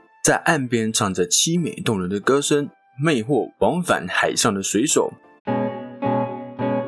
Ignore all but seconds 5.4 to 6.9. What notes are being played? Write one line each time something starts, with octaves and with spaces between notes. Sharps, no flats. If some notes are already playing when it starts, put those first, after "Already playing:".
B2 G#3 C#4
B2 G#3 C#4
B2 G#3 C#4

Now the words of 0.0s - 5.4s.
在岸边唱着凄美动人的歌声，魅惑往返海上的水手。